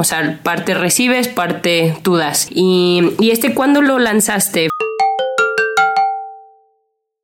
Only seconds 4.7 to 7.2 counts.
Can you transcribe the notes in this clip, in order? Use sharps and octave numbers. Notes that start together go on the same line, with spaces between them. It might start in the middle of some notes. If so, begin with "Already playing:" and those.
Already playing: D#6
A4
G5
C5
A4 F6
A4 G6
G5 F6
G5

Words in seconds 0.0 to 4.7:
O sea, parte recibes, parte tú das. Y, y este, ¿cuándo lo lanzaste?